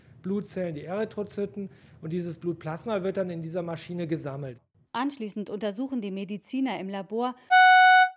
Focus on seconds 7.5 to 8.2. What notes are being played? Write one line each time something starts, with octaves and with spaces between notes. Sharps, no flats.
F#5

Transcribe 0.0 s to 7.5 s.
Blutzellen, die Erythrozyten. Und dieses Blutplasma wird dann in dieser Maschine gesammelt. Anschließend untersuchen die Mediziner im Labor,